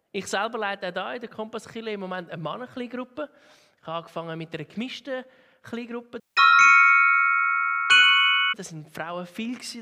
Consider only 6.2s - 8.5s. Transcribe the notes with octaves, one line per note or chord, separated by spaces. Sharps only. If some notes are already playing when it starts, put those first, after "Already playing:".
C#6 E6 F6 A#6 D#7
C#7 D#7
C#6 F#6 C#7 D#7 F#7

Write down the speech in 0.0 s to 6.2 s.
Ich selber leite auch hier in der Kompasskirche im Moment eine Mannenkleingruppe. Ich habe angefangen mit einer gemischten Kleingruppe.